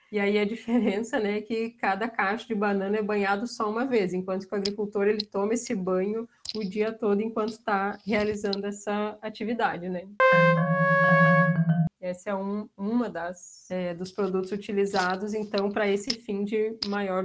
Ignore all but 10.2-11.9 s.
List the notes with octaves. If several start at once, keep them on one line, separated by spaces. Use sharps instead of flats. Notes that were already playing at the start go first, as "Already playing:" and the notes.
Already playing: C5
E3 F#3
D#3 F3 C#5
F3
E3 F#3
D#3 F3
F3
E3
D#3 F3